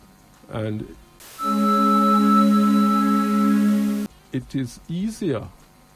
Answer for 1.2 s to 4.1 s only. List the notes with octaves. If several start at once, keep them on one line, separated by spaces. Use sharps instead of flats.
G#3 C#4 E6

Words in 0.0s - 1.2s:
And